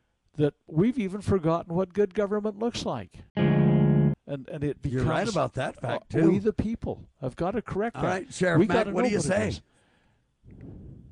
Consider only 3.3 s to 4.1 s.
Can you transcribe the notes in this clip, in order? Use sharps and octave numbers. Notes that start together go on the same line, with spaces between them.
D2 F3 G#3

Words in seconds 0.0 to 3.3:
that we've even forgotten what good government looks like.